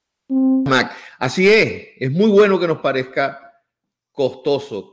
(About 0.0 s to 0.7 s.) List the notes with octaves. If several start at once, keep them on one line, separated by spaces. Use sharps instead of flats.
C4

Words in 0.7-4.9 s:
Mac. Así es, es muy bueno que nos parezca costoso,